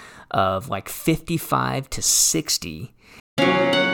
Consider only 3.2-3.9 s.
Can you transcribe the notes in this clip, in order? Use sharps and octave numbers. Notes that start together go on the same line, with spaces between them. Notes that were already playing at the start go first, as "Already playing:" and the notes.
F#3 C#4 F5
F#5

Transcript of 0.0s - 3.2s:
of like 55 to 60.